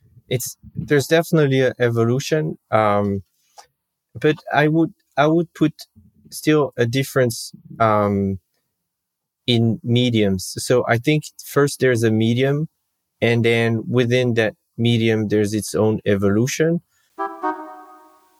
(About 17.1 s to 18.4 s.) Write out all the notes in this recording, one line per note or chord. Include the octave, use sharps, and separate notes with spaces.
E4 G4
D#4 F#4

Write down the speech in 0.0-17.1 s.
it's there's definitely an evolution, um, but I would I would put still a difference um, in mediums. So I think first there's a medium, and then within that medium there's its own evolution.